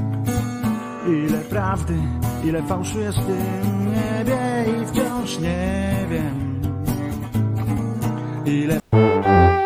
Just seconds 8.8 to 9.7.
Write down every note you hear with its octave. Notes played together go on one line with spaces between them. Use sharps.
A2 A4
G2
G2 G4
F2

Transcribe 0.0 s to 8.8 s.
Ile prawdy, ile fałszu jest w tym niebie i wciąż nie wiem. Ile